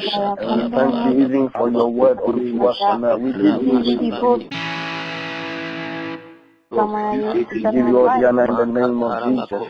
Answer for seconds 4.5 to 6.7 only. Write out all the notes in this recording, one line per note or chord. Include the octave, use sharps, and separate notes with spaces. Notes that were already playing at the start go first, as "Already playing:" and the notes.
E3 C#4